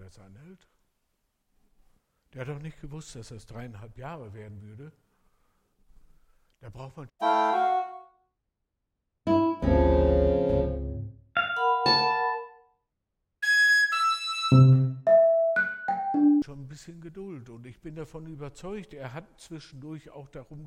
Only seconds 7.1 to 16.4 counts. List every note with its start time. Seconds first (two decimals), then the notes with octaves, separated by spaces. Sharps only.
7.22 A3 E4 F5 G5
7.52 F#4
9.27 E4
9.62 G#1 D2 C#3 F3 C4 C#4
10.49 C#2 G#2
11.37 F5
11.56 A#4 F#5 B5
11.86 A5
13.43 G#6
13.92 E6
14.52 C3
15.07 E5
15.56 F#6
15.88 G5
16.14 D4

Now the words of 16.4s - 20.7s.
schon ein bisschen Geduld. Und ich bin davon überzeugt, er hat zwischendurch auch darum